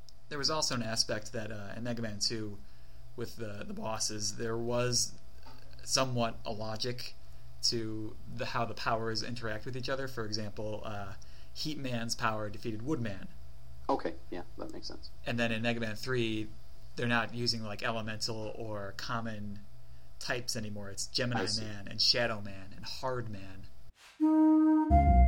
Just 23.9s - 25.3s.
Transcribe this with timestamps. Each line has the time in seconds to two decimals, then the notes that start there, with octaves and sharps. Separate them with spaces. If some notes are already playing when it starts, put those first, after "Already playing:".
24.20 D#4
24.90 C#2 F5
25.07 B1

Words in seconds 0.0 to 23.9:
There was also an aspect that uh, in Mega Man 2, with the, the bosses, there was somewhat a logic to the how the powers interact with each other. For example, uh, Heat Man's power defeated Woodman. Okay, yeah, that makes sense. and then in Mega Man Three, they're not using like elemental or common types anymore. It's Gemini. Man and Shadow Man and Hard Man.